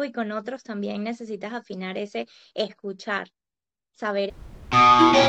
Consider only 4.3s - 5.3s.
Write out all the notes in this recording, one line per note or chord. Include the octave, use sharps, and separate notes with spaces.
B2 D#6
E4
A#2 G4 C#5